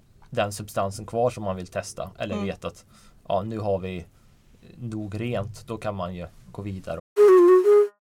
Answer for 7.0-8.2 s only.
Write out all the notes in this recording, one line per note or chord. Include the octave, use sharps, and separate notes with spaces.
G#4
F#4
F4
F#4
G#4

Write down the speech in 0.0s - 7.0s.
den substansen kvar som man vill testa eller Mm. vet att ja, nu har vi nog rent, då kan man ju gå vidare.